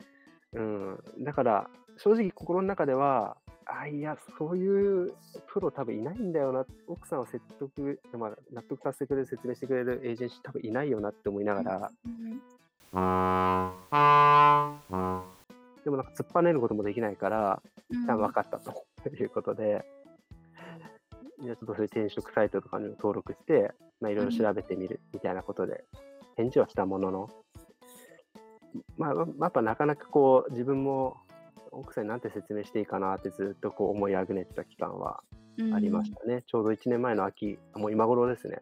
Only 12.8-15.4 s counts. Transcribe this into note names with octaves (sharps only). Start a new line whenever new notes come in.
F#2
D3
F#2